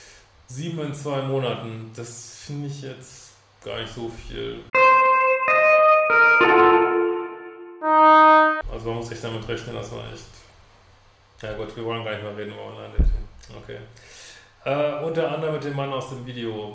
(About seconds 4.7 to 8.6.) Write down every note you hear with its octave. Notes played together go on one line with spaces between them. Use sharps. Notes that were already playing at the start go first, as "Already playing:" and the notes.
C5
D#5
A#4
F4 A4 F#5
D#4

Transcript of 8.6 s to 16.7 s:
Also man muss echt damit rechnen, dass man echt. Ja gut, wir wollen gar nicht mehr reden über Online-Dating. Okay. Äh, unter anderem mit dem Mann aus dem Video.